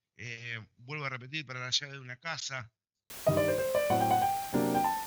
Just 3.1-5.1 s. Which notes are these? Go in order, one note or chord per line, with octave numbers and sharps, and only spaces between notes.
G2 D#3 G3 D#5
D5
C5
C5
D5
A2 F#3 A3 C4 F#5
G5
F#5
G5
C3 F#3 A#3 D4
G5
A5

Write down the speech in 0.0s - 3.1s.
eh, vuelvo a repetir, para la llave de una casa.